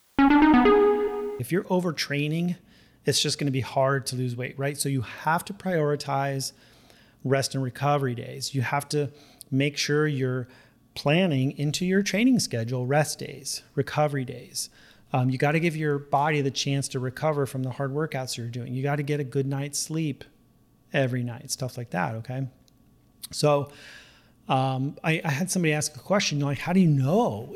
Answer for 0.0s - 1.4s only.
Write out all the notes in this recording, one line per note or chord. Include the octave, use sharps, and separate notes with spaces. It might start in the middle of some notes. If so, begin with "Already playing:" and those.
C#4
D4
D#4
B3
G#4